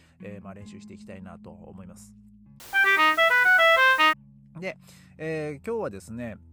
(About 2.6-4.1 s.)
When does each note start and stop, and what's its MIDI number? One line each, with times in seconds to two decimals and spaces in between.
2.74 2.83 79
2.85 2.96 67
2.98 3.10 63
3.18 3.26 76
3.30 3.44 71
3.45 3.57 78
3.58 3.75 76
3.77 3.93 72
3.99 4.09 63